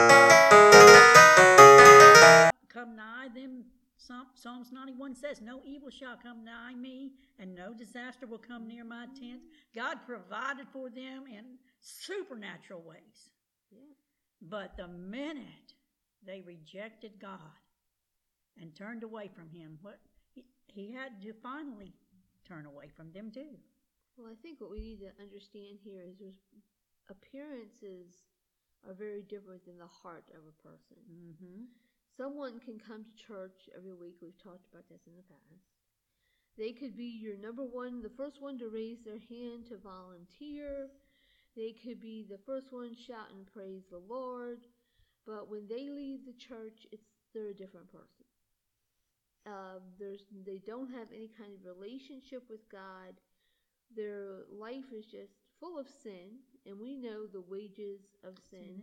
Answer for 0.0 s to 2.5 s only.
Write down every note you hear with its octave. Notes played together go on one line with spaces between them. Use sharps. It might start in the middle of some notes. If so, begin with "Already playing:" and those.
Already playing: A#2
C#4
E4
G#3
G#2 A#4
G#4
A#4
B3
D#4 B4
F#3
C#3 G#4
B3
G#4
D#4
A#4
E3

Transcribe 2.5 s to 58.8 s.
come nigh them. Psalms 91 says, No evil shall come nigh me, and no disaster will come near my tent. God provided for them in supernatural ways. yeah. But the minute they rejected God and turned away from Him, what he, he had to finally turn away from them too. Well, I think what we need to understand here is there's appearances are very different than the heart of a person. Mm-hmm. Someone can come to church every week. We've talked about this in the past. They could be your number one, the first one to raise their hand to volunteer. They could be the first one shout and praise the Lord. But when they leave the church, it's they're a different person. Um, there's they don't have any kind of relationship with God. Their life is just full of sin, and we know the wages of sin, Sin